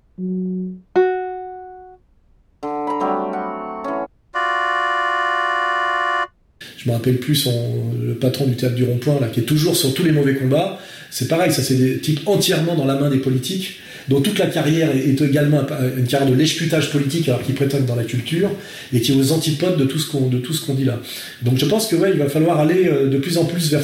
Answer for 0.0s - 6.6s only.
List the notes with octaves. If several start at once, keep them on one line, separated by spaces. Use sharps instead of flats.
F#3
F#4
D3
A#5 B5
F#3 G3 A3 C4
F#5
E3 C#4
F4 F#4 D5